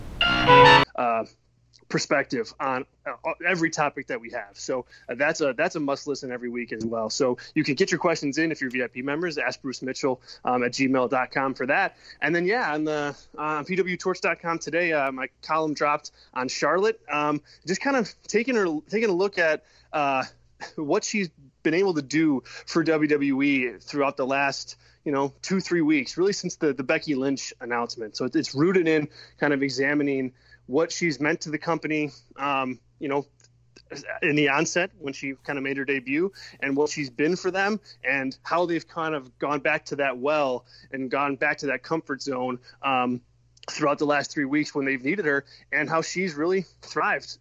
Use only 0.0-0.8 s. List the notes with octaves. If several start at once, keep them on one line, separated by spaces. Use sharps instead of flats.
B1 F5
C#3 B4
C#3 E3 A5 A#5